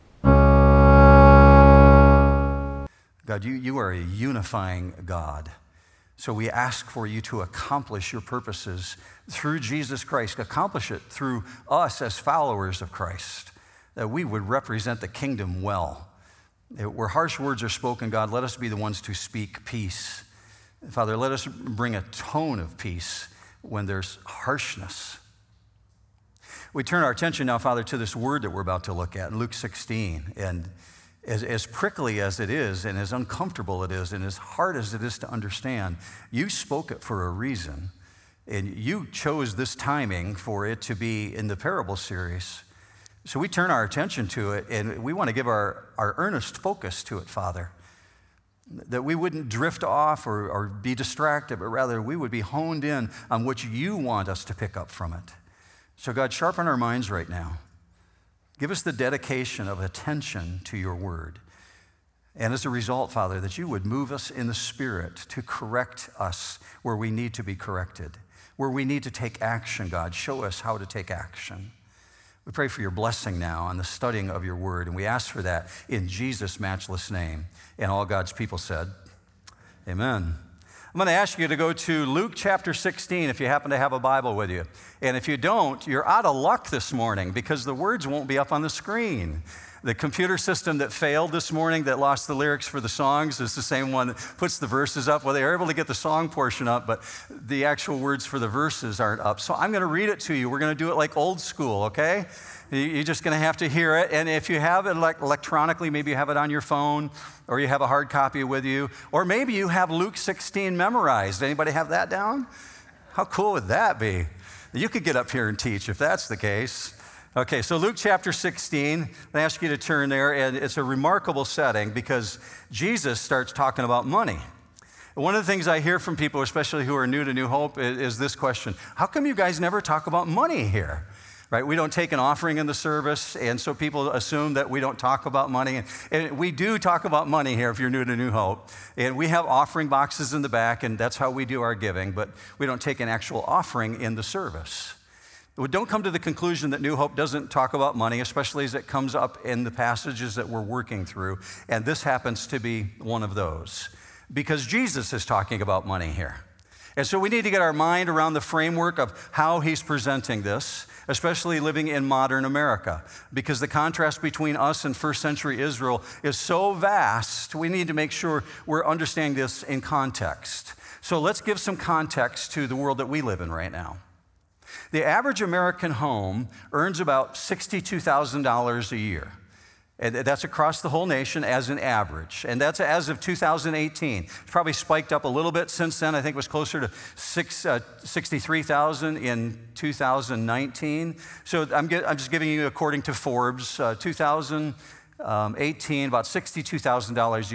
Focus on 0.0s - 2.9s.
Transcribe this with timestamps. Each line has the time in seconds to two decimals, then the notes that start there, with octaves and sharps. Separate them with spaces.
0.25 C#2 C#4